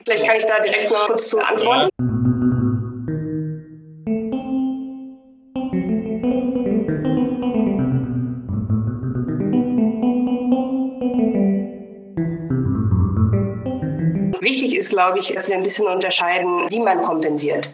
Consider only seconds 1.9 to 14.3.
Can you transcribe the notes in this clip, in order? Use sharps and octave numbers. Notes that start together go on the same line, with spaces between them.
B2
A2
B2
B2
B2
A2
D#3
A3
C4
C4
F#3
A3
A3
B3
C4
B3
G3
A3
D#3
C4
B3
B3
A3
G3
C3
C3
B2
G2
A2
A2
B2
C3
B2
D#3
G3
B3
A3
B3
B3
C4
B3
B3
A3
G3
E3
C3
G2
A2
F#2
G2
A2
G3
C4
D#3
E3
G3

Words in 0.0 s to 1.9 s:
Vielleicht kann ich da direkt mal kurz zu antworten.